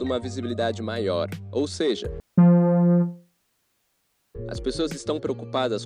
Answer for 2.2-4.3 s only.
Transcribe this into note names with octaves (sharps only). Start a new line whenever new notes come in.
F3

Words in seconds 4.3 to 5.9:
as pessoas estão preocupadas